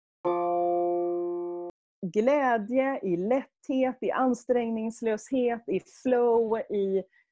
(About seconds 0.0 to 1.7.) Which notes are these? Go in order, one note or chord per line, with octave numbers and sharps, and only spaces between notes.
F3 D6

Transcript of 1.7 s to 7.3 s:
glädje, i lätthet, i ansträngningslöshet, i flow, i